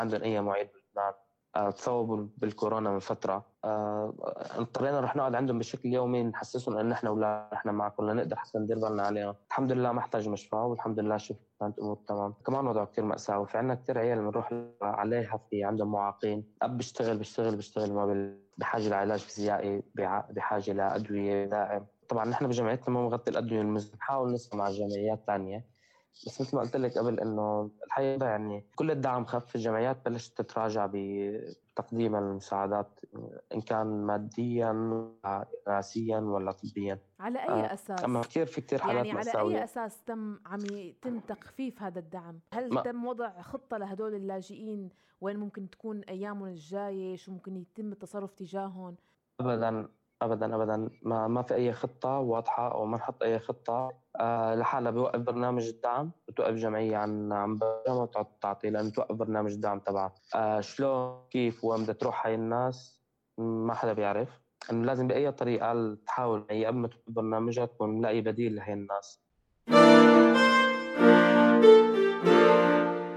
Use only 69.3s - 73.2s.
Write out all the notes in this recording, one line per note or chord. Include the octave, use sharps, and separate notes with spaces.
E3 A#3 D4 D5
C5
F3 A#3 D4 A#4
A4
G4
F3 A#3 D4 A4